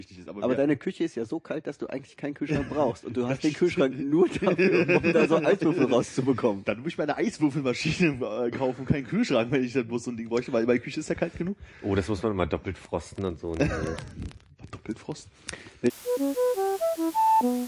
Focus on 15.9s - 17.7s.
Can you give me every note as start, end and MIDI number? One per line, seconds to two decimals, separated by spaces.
16.06 16.18 71
16.18 16.34 61
16.36 16.55 71
16.56 16.75 67
16.80 16.93 76
16.97 17.09 64
17.14 17.40 81
17.42 17.63 59